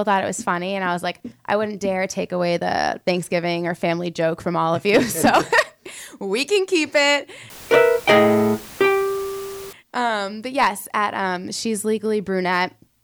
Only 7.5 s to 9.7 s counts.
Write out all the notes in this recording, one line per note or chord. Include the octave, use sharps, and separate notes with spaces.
A#4 B4 D5 E5
A2 D#4 G#4 D#5 F5 G5
G4 G5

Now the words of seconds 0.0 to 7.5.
thought it was funny, and I was like, I wouldn't dare take away the Thanksgiving or family joke from all of you, so we can keep it.